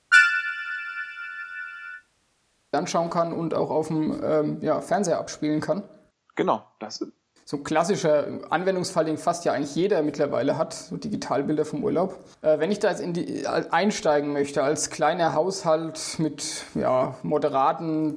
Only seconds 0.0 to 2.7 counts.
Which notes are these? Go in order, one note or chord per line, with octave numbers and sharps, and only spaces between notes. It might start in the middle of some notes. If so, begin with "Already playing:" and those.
F6 F#6 A6 D7 E7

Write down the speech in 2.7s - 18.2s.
anschauen kann und auch auf dem ähm, ja, Fernseher abspielen kann. Genau, das so ein klassischer Anwendungsfall, den fast ja eigentlich jeder mittlerweile hat, so Digitalbilder vom Urlaub. Äh, wenn ich da jetzt in die, einsteigen möchte als kleiner Haushalt mit ja, moderaten